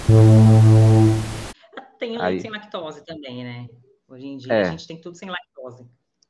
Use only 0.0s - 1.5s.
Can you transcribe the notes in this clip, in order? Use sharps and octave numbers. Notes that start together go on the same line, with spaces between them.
A2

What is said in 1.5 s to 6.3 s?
Tem o Aí. leite sem lactose também, né? Hoje em dia É. a gente tem tudo sem lactose.